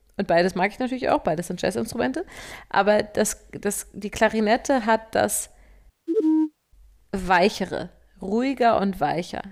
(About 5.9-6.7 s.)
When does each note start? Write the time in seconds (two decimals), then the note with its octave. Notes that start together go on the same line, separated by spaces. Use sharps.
6.08 E4
6.15 A4
6.22 D#4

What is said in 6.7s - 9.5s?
Weichere, ruhiger und weicher.